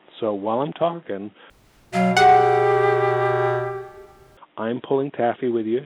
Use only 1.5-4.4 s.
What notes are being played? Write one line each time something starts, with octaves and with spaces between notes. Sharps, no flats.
B2 F#3 F5
G4 G#4 F#5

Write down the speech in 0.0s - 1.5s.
So while I'm talking,